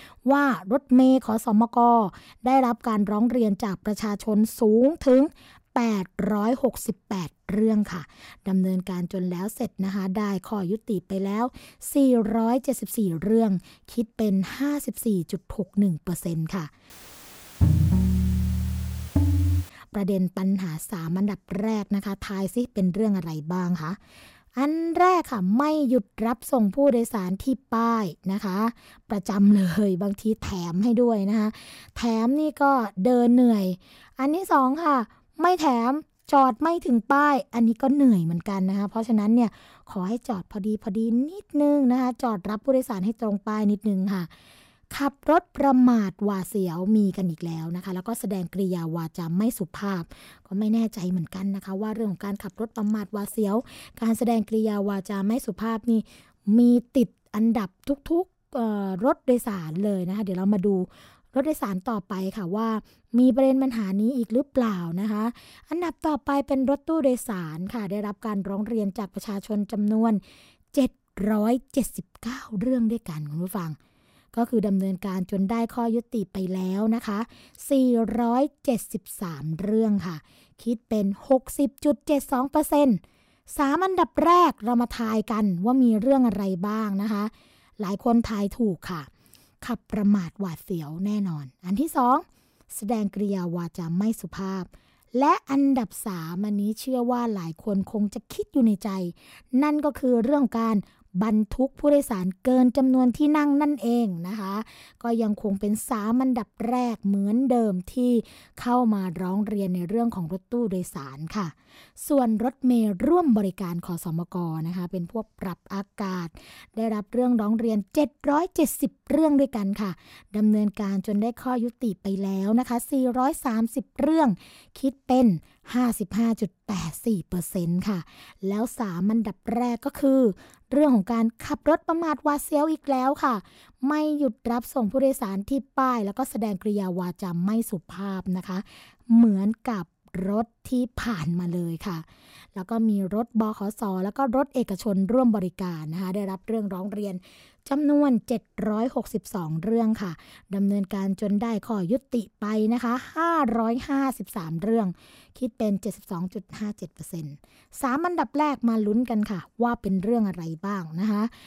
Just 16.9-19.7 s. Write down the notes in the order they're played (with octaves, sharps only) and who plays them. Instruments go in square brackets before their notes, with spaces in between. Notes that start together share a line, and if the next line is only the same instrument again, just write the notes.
[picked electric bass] F2 A#2 D3 D#3
D#1 A#2 F#3
F2 C#4 D4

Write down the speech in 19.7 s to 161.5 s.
ประเด็นปัญหาสามอันดับแรกนะคะ ทายซิเป็นเรื่องอะไรบ้างคะอันแรกค่ะ ไม่หยุดรับส่งผู้โดยสารที่ป้ายนะคะประจำเลยบางทีแถมให้ด้วยนะคะแถมนี่ก็เดินเหนื่อยอันที่สองค่ะไม่แถมจอดไม่ถึงป้าย อันนี้ก็เหนื่อยเหมือนกันนะคะ เพราะฉะนั้นเนี่ยขอให้จอดพอดีพอดีนิดนึงนะคะ จอดรับผู้โดยสารให้ตรงป้ายนิดนึงค่ะขับรถประมาทวาเสียวมีกันอีกแล้วนะคะ แล้วก็แสดงกริยาวาจาไม่สุภาพก็ไม่แน่ใจเหมือนกันนะคะ ว่าเรื่องของการขับรถประมาทวาเสียวการแสดงกริยาวาจาไม่สุภาพนี่มีติดอันดับทุกๆรถโดยสารเลยนะคะ เดี๋ยวเรามาดูรถโดยสารต่อไปค่ะว่ามีประเด็นปัญหานี้อีกหรือเปล่านะคะอันดับต่อไปเป็นรถตู้โดยสารค่ะ ได้รับการร้องเรียนจากประชาชนจำนวน 779 เรื่องด้วยกันคุณผู้ฟัง ก็คือดำเนินการจนได้ข้อยุติไปแล้วนะคะ 473 เรื่องค่ะ คิดเป็น 60.72%สามอันดับแรกเรามาทายกันว่ามีเรื่องอะไรบ้างนะคะ หลายคนทายถูกค่ะขับประมาทหวาดเสียวแน่นอน อันที่สองแสดงกริยาวาจาไม่สุภาพและอันดับสามอันนี้เชื่อว่าหลายคนคงจะคิดอยู่ในใจนั่นก็คือเรื่องการบรรทุกผู้โดยสารเกินจำนวนที่นั่งนั่นเองนะคะก็ยังคงเป็นสามันดับแรกเหมือนเดิมที่เข้ามาร้องเรียนในเรื่องของรถตู้โดยสารค่ะส่วนรถเมย์ร่วมบริการขอสมกนะคะ เป็นพวกปรับอากาศได้รับเรื่องร้องเรียน 770เรื่องด้วยกันค่ะ ดำเนินการจนได้ข้อยุติไปแล้วนะคะ 430 เรื่อง คิดเป็น 55.84%ค่ะ แล้วสามันดับแรกก็คือเรื่องของการขับรถประมาทวาเซียวอีกแล้วค่ะไม่หยุดรับส่งผู้โดยสารที่ป้าย แล้วก็แสดงกริยาวาจาไม่สุภาพนะคะเหมือนกับรถที่ผ่านมาเลยค่ะแล้วก็มีรถบขสแล้วก็รถเอกชนร่วมบริการนะคะ ได้รับเรื่องร้องเรียนจำนวน 762 เรื่องค่ะ ดำเนินการจนได้ข้อยุติไปนะคะ 553 เรื่อง คิดเป็น 72.57%สามอันดับแรกมาลุ้นกันค่ะ ว่าเป็นเรื่องอะไรบ้างนะคะ